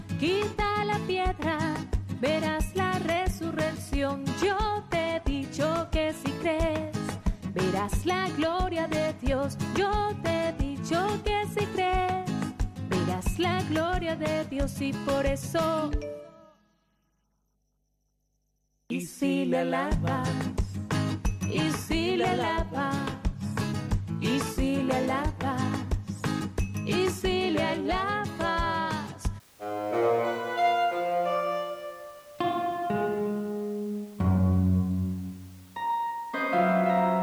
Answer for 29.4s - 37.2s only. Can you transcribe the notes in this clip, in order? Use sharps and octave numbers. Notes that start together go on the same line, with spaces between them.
G#2
A#2
B4
F5
F3
D5
F4
G#3
F#2
A#5
C#4 B4 C5 D#5
F#3 F4 E5 F5
E5 A#5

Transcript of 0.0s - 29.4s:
quita la piedra, verás la resurrección, yo te he dicho que si crees, verás la gloria de Dios. Yo te he dicho que si crees, verás la gloria de Dios y por eso. Y si le alabas, y si le alabas, y si le alabas, y si le alabas,